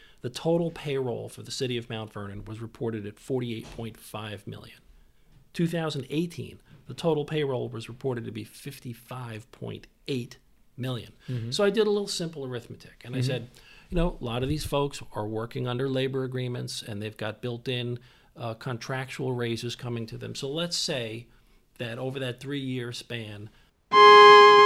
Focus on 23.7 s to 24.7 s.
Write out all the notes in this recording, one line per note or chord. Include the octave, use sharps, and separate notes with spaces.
G#4 C6